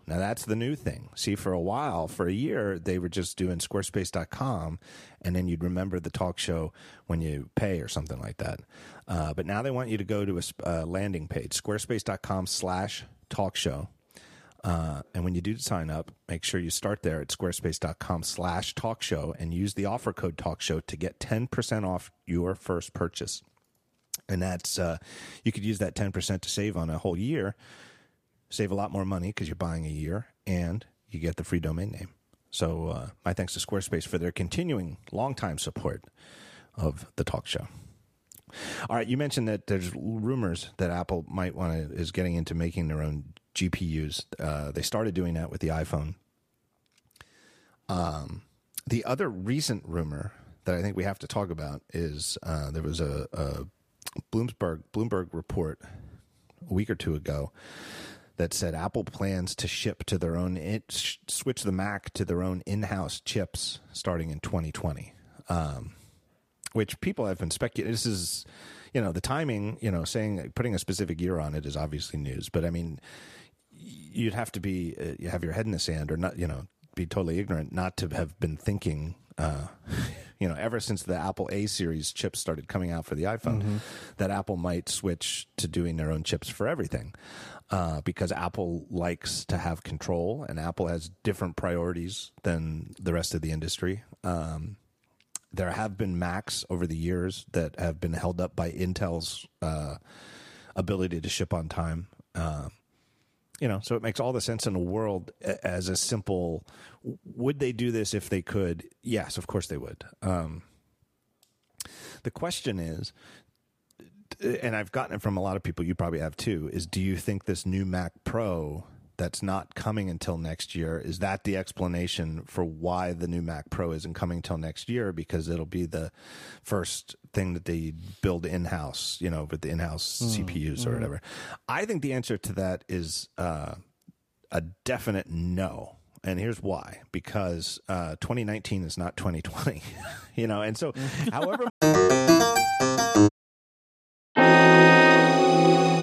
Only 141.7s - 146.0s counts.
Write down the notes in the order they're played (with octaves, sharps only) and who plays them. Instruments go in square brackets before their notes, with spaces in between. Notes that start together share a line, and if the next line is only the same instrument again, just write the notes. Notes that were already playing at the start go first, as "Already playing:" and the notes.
[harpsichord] D#3
F#2
C3
E3
A#3
G5
C3
A#3
G#2
[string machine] E3 F#4 D#6 [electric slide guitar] C4 C#4 A4 [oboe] D#4